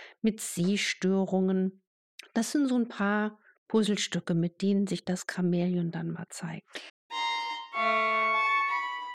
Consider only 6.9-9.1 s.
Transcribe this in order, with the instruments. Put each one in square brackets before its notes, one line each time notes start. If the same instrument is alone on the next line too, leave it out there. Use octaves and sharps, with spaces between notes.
[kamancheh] A#5 C6
[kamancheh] A3 F5 [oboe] C#6
[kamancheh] A5
B5